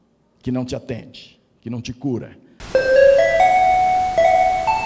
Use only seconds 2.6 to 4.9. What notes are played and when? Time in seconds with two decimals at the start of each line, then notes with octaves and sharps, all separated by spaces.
2.75 C5
2.96 C#5
3.18 E5
3.40 F#5
4.18 E5
4.25 F#5
4.67 A5